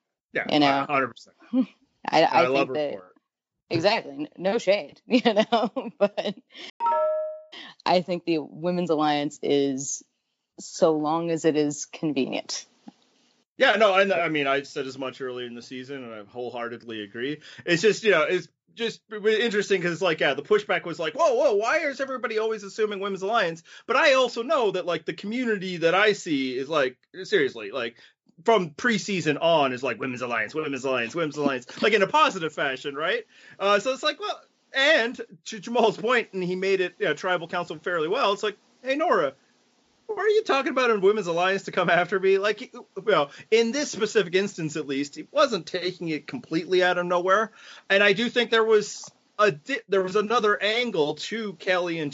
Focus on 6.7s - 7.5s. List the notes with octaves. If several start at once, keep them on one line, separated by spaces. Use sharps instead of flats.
A#5
E6
D#5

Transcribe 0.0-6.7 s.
Yeah, You know. hundred percent. I, I, I, think that exactly no shade, you know, but